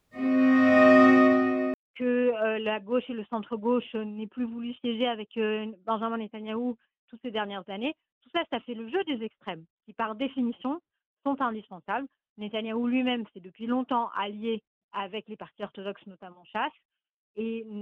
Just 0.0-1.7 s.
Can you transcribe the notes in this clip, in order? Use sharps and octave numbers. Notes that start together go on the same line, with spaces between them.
C4 F#4 D#5